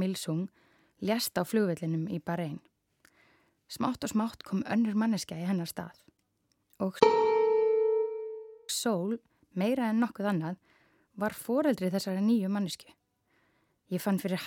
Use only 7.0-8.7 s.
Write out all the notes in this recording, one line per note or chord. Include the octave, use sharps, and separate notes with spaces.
A4 A#4